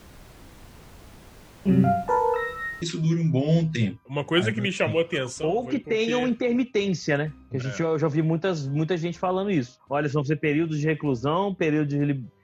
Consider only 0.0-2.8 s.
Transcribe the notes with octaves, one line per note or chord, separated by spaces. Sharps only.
G2 C3 F#3 G3
F5
A#4 B4 A5
E6 A#6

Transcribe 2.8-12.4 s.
isso dure um bom tempo. Uma coisa Aí, que me chamou a atenção. Ou que porque... tenham intermitência, né? Que a gente, é. eu já ouvi muitas, muita gente falando isso. Olha, são períodos de reclusão, período de